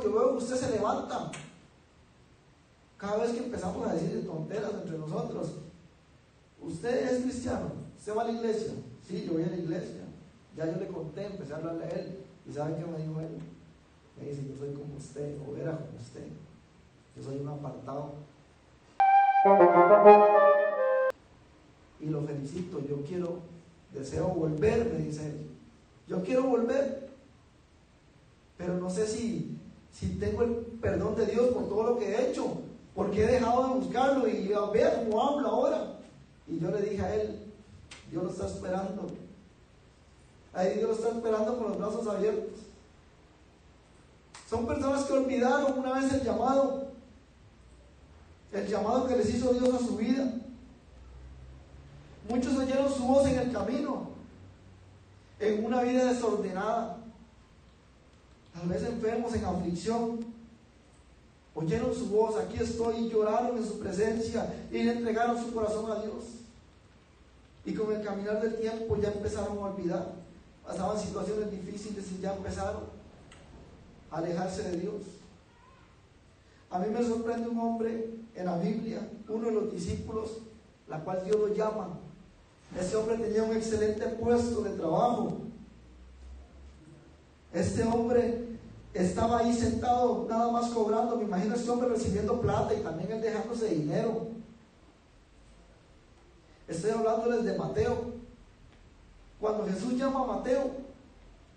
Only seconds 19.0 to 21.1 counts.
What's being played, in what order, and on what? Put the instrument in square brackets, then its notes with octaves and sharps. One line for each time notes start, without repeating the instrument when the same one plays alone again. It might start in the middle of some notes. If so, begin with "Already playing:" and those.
Already playing: [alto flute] G5
[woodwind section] G3 [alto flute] D#5
[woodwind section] F3
[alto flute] F5
[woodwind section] F3
G#3
[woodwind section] G#3 [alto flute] G#5
[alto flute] D#5
D5
D#5
D5
C5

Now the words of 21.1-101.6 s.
Y lo felicito, yo quiero, deseo volver, me dice él. Yo quiero volver. Pero no sé si, si tengo el perdón de Dios por todo lo que he hecho. Porque he dejado de buscarlo y vea cómo habla ahora. Y yo le dije a él, Dios lo está esperando. Ahí Dios lo está esperando con los brazos abiertos. Son personas que olvidaron una vez el llamado, el llamado que les hizo Dios a su vida. Muchos oyeron su voz en el camino, en una vida desordenada, tal vez enfermos en aflicción. Oyeron su voz, aquí estoy, y lloraron en su presencia y le entregaron su corazón a Dios. Y con el caminar del tiempo ya empezaron a olvidar. Pasaban situaciones difíciles y ya empezaron alejarse de Dios. A mí me sorprende un hombre en la Biblia, uno de los discípulos, la cual Dios lo llama. Ese hombre tenía un excelente puesto de trabajo. Este hombre estaba ahí sentado, nada más cobrando. Me imagino este hombre recibiendo plata y también él dejándose dinero. Estoy hablándoles de Mateo. Cuando Jesús llama a Mateo,